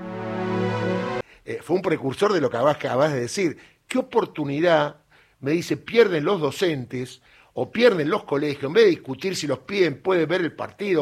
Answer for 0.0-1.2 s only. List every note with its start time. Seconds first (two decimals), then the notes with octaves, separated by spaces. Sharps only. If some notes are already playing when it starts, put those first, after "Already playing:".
Already playing: A2 F#3
0.30 B4
0.77 B2 F#3 C5